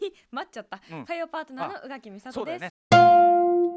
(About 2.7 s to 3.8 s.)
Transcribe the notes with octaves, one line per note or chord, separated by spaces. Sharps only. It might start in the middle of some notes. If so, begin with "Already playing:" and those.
F4